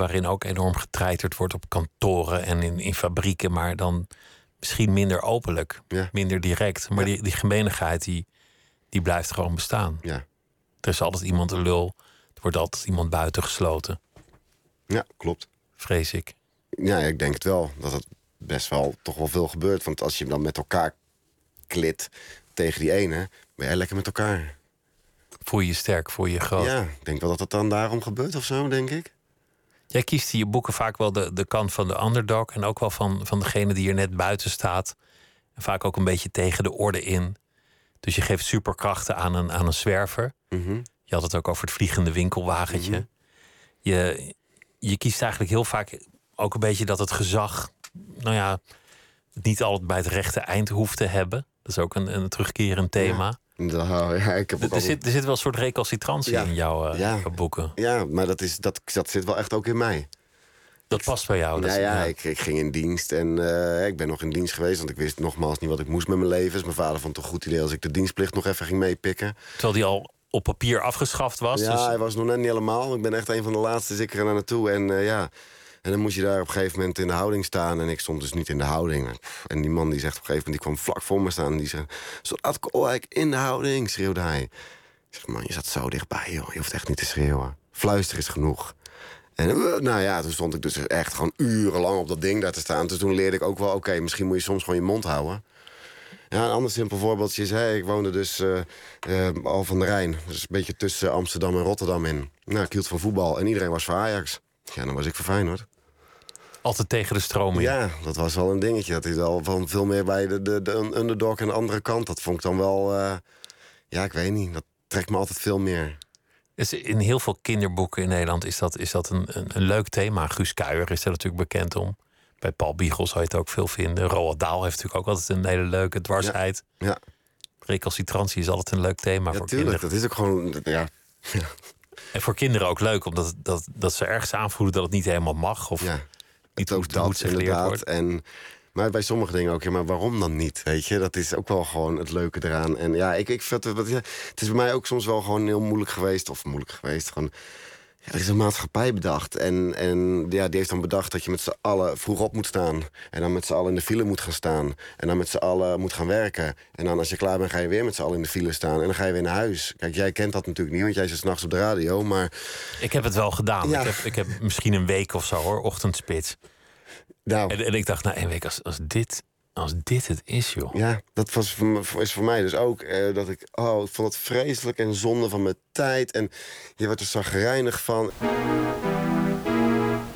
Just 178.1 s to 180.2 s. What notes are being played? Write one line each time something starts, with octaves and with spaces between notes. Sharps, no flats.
B2 A#3 D#4 G#4
E3 G3 B3
A#2 A#3 E4 G#4